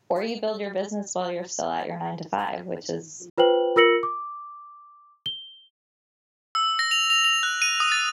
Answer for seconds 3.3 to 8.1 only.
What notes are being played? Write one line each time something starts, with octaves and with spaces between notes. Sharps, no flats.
F4 B4 C5 G5 F#7
F4 A#4 E6 A#6 C#7 F#7
D6
G7
E6
A#6
F7
F7
F7
F#6
D#7
D#6
A6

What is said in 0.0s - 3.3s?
or you build your business while you're still at your nine to five, which is